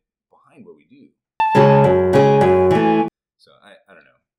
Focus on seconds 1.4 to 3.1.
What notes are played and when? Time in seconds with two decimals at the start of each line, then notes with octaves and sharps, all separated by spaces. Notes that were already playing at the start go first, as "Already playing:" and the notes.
Already playing: A5
1.55 C#3 G#3 C#4 G#4
1.84 F#2
2.13 C#3 G#3 C#4 G#4 G#5
2.41 F#2 G#5
2.71 E3 A3 G#5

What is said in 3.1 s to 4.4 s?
So I, I don't know.